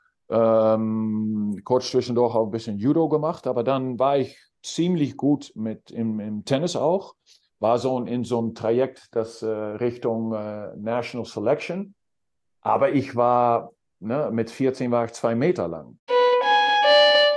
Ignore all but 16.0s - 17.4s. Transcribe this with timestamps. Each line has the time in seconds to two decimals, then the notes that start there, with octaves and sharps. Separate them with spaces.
16.10 B4
16.45 G#5
16.85 D5